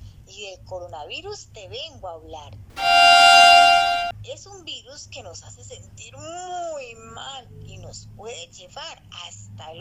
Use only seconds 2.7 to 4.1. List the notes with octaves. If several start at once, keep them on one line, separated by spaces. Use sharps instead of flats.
F5 G5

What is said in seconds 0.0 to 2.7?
Y del coronavirus te vengo a hablar.